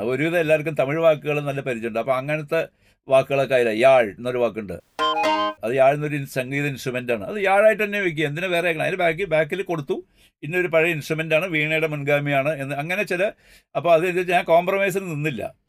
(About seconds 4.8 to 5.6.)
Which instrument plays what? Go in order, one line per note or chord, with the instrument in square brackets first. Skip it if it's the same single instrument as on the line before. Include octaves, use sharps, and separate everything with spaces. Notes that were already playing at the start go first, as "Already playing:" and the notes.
[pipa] D#3 [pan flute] C6
[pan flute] G#5
[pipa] G#3 D#4 [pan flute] A#5
[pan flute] C6